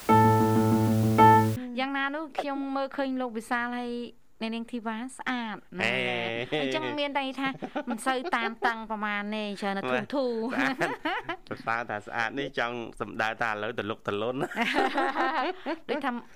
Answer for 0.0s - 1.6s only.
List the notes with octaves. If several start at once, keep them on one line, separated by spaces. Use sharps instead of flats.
A2 A4
A2
A2
A2
A2
A2
A2
A2 A4
A2